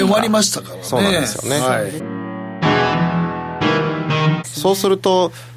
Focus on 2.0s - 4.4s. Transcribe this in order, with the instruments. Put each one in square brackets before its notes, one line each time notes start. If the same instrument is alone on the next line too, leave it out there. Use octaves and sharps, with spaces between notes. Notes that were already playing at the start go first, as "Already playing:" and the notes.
Already playing: [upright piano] A2 F#3 A#3 C#4
[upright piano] E2 B2 G#3 B3 D4 [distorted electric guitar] E3
[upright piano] D#3 G3 A#3 [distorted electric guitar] E3
[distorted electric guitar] D#3